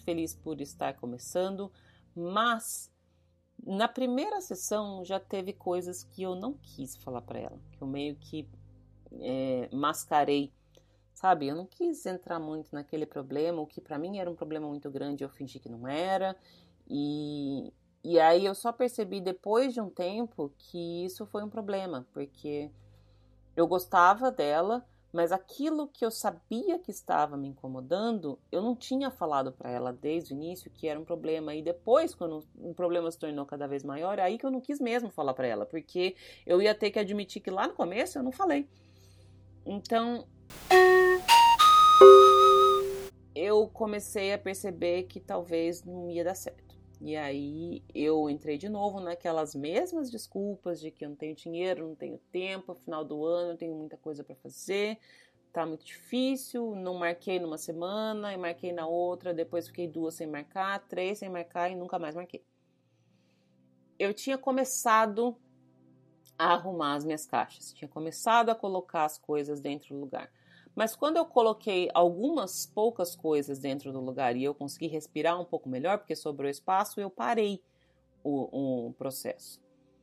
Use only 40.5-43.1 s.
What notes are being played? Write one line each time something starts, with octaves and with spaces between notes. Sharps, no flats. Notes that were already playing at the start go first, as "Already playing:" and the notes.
F#4 F#5
A#5
D#6
G4 C5